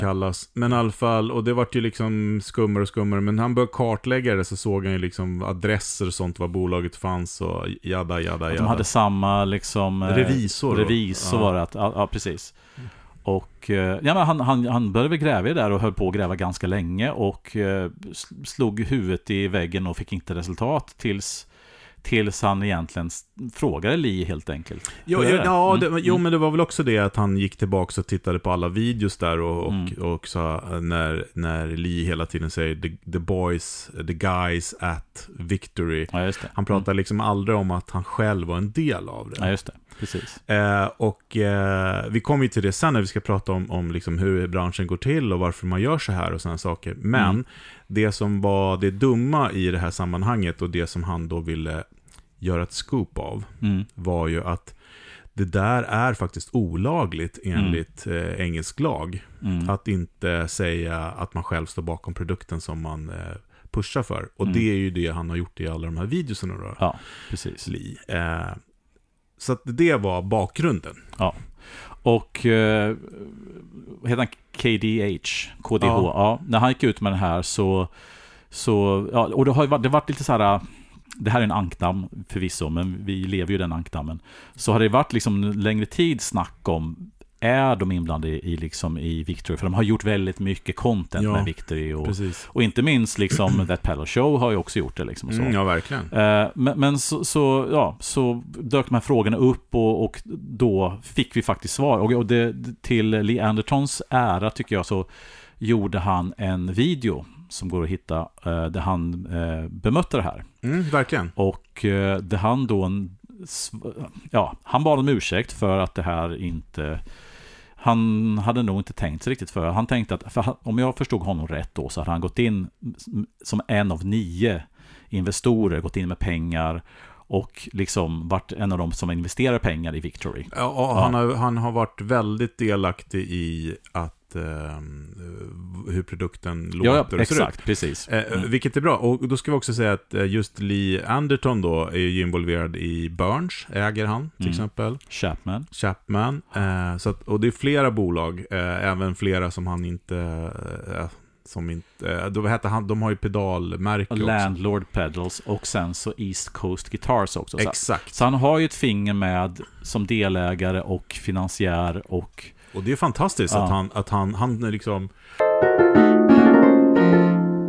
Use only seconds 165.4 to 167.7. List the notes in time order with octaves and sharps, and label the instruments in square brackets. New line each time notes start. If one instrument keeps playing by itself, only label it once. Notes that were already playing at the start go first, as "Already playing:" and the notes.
Already playing: [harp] F4 A4 C5 D#5
F#4 A#4
F4 A4
[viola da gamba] A3 [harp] D#4 F#4
[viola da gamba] A#3 [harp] C#4 F4
[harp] D#4 F#4
F4 A4
F#4 A#4
A4 C5
[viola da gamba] F3 [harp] F#4 A#4
[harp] F4 A4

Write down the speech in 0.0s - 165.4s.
kallas. Men i alla fall, och det vart ju liksom skummare och skummare. Men han började kartlägga det så såg han ju liksom adresser och sånt, var bolaget fanns och jada, jada, Att jada. de hade samma liksom... eh, Revisor då. Revisor var det att, ja, ja precis. Och eh, ja, men han, han, han började väl gräva i det där och höll på att gräva ganska länge och eh, slog huvudet i väggen och fick inte resultat tills, Tills han egentligen frågade Lee helt enkelt. Jo, ja, ja, Mm, det, jo, men det var väl också det att han gick tillbaka och tittade på alla videos där och, och, Mm. och sa när, när Lee hela tiden säger the, the boys, the guys at victory. Ja, just det. Han pratar liksom aldrig om att han själv var en del av det. Ja, just det. Precis. Eh, och eh, vi kommer ju till det sen när vi ska prata om, om liksom hur branschen går till och varför man gör så här och sådana saker. Men Mm. det som var det dumma i det här sammanhanget och det som han då ville göra ett scoop av Mm. var ju att det där är faktiskt olagligt enligt eh, engelsk lag. Mm. Att inte säga att man själv står bakom produkten som man eh, pushar för. Och Mm. det är ju det han har gjort i alla de här videorna då. Ja, precis. Lee. Eh, så att det var bakgrunden. Och eh, heter han? KDH? KDH? Ja. Ja. När han gick ut med den här så... så ja, och det har ju varit, det har varit lite så här... Det här är en ankdamm förvisso, men vi lever ju i den ankdammen. Så har det varit liksom längre tid snack om är de inblandade i, liksom, i Victory? För de har gjort väldigt mycket content Ja, med Victory. Och, och inte minst liksom That Pedal Show har ju också gjort det. Liksom, så. Mm, ja, verkligen. Eh, Men, men så, så, ja, så dök de här frågorna upp och, och då fick vi faktiskt svar. Och, och det, till Lee Andertons ära tycker jag så gjorde han en video som går att hitta eh, där han eh, bemötte det här. Mm, verkligen. Och eh, det han då, en ja, han bad om ursäkt för att det här inte han hade nog inte tänkt sig riktigt för. Han tänkte att, han, om jag förstod honom rätt då, så hade han gått in som en av nio investorer, gått in med pengar och liksom varit en av de som investerar pengar i Victory. Ja, och Han, har, han har varit väldigt delaktig i att eh, hur produkten låter Ja, ut. exakt, precis. Eh, Mm. Vilket är bra. Och då ska vi också säga att eh, just Lee Anderton då är ju involverad i Burns, äger han till Mm. exempel. Chapman. Chapman. Eh, så att, och det är flera bolag, eh, även flera som han inte... Som inte... Då heter han, de har ju pedalmärke också. Landlord Pedals och sen så East Coast Guitars också. Så, Exakt. så han har ju ett finger med som delägare och finansiär och Och det är fantastiskt Ja. att han, att han, han liksom...